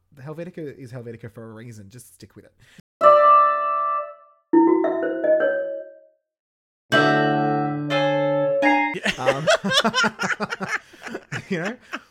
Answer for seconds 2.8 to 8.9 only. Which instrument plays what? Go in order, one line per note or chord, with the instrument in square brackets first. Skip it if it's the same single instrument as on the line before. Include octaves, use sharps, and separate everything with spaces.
[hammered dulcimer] D5 E5
[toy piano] E4
F#4
E5
C5
D#5
C#5
[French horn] A2 [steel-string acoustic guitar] D3 [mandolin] F#4 E5 F#5 [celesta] G6 F#7
[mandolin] A4 C5 G#5 [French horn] C#5
[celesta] D4 C7 [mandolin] G#5 A#5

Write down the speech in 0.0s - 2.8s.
Helvetica is Helvetica for a reason. Just stick with it.